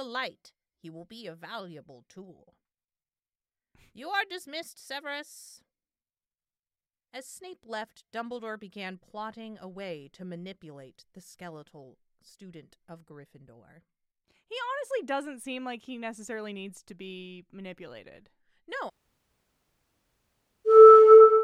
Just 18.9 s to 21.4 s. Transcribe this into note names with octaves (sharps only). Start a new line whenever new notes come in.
A4